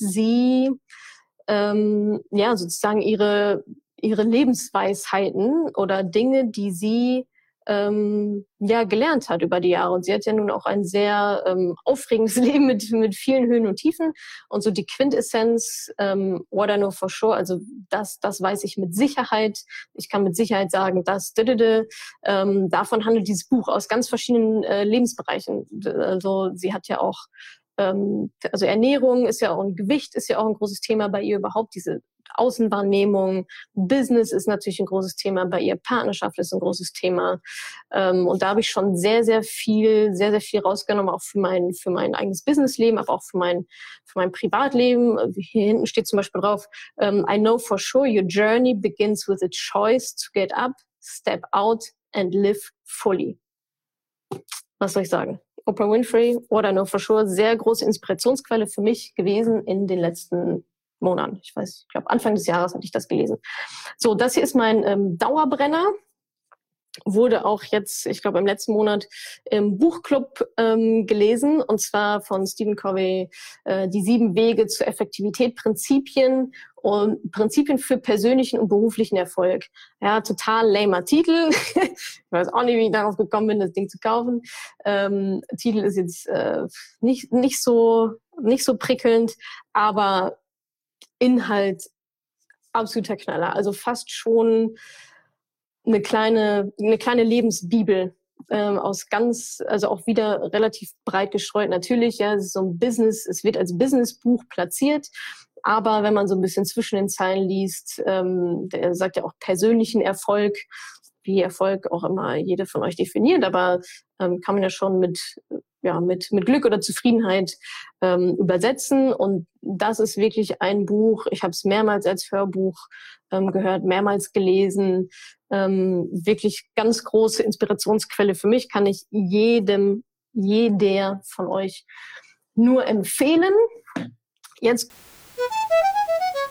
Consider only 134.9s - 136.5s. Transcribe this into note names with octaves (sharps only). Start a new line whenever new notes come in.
B4
A5
E5
G5
G#5
E5
F#5
C#5